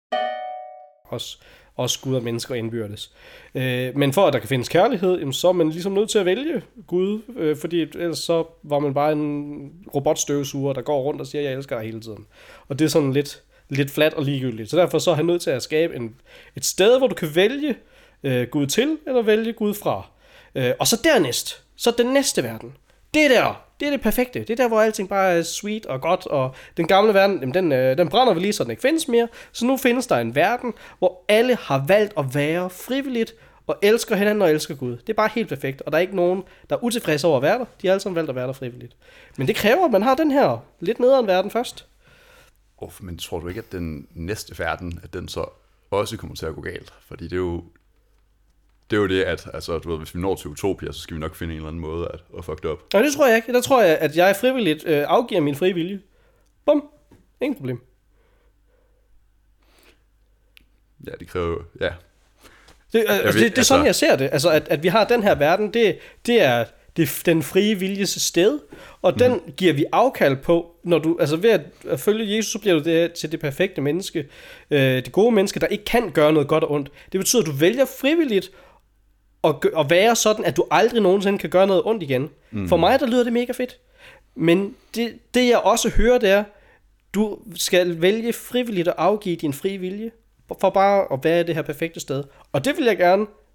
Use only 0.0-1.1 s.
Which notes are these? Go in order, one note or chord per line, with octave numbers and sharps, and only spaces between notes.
D5 D#5 F#5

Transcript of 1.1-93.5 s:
Også, også Gud og mennesker indbyrdes. Øh, men for at der kan findes kærlighed, jamen, så er man ligesom nødt til at vælge Gud, øh, fordi ellers så var man bare en robotstøvsuger, der går rundt og siger, jeg elsker dig hele tiden. Og det er sådan lidt, lidt flat og ligegyldigt. Så derfor så er han nødt til at skabe en, et sted, hvor du kan vælge øh, Gud til, eller vælge Gud fra. Øh, og så dernæst, så den næste verden. Det der, det er det perfekte. Det er der, hvor alting bare er sweet og godt, og den gamle verden, jamen, den, øh, den brænder vi lige, så den ikke findes mere. Så nu findes der en verden, hvor alle har valgt at være frivilligt, og elsker hinanden og elsker Gud. Det er bare helt perfekt, og der er ikke nogen, der er utilfredse over at være der. De har alle sammen valgt at være der frivilligt. Men det kræver, at man har den her lidt nederen verden først. Oh, men tror du ikke, at den næste verden, at den så også kommer til at gå galt? Fordi det er jo det er jo det, at altså, du ved, hvis vi når til Utopia, så skal vi nok finde en eller anden måde at, at fuck det op. Nej, det tror jeg ikke. Der tror jeg, at jeg frivilligt øh, afgiver min frie vilje. Bum. Ingen problem. Ja, det kræver jo, ja. Det, altså, ved- det, det er altså- sådan, jeg ser det. Altså, at, at vi har den her verden, det, det er det den frie viljes sted, og Mhm. den mm. giver vi afkald på, når du, altså ved at, følge Jesus, så bliver du det, til det perfekte menneske, øh, det gode menneske, der ikke kan gøre noget godt og ondt. Det betyder, at du vælger frivilligt at, at være sådan, at du aldrig nogensinde kan gøre noget ondt igen. Mm. For mig, der lyder det mega fedt. Men det, det jeg også hører, det er, du skal vælge frivilligt at afgive din frie vilje, for bare at være i det her perfekte sted. Og det vil jeg gerne